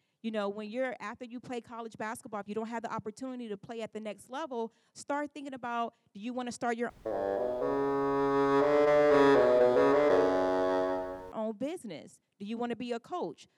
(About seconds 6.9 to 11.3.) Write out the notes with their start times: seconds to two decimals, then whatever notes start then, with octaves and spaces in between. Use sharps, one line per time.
7.05 A2
7.12 G2
7.37 B2
7.62 C#3
8.61 D3
8.86 D3
9.11 C#3
9.35 B2
9.60 B2
9.77 C#3
9.93 D3
10.10 F#2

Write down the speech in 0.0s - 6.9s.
You know, when you're after you play college basketball, if you don't have the opportunity to play at the next level, start thinking about do you want to start your